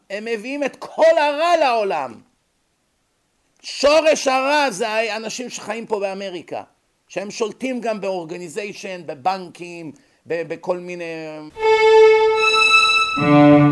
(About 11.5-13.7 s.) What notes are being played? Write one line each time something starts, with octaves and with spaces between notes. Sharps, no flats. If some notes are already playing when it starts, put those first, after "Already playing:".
A4
E6
D3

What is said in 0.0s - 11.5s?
הם מביאים את כל הרע לעולם. שורש הרע זה האנשים שחיים פה באמריקה, שהם שולטים גם באורגניזיישן, בבנקים, בכל מיני